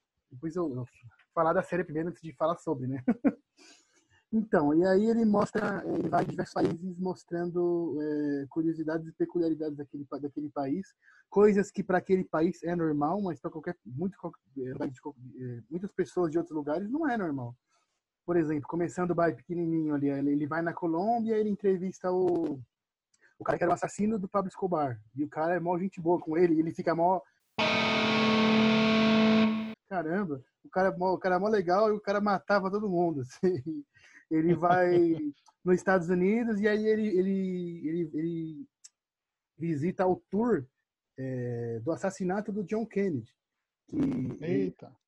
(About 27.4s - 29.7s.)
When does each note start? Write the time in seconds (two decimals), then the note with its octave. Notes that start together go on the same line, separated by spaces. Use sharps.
27.59 A3 D#4